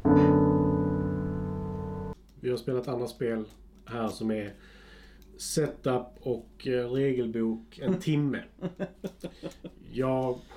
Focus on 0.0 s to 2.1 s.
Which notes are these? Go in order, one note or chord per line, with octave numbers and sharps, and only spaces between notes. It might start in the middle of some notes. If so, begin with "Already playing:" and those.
F#2 D3 B3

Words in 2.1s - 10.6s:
vi har spelat andra spel här som är setup och eh, regelbok en timme. Jag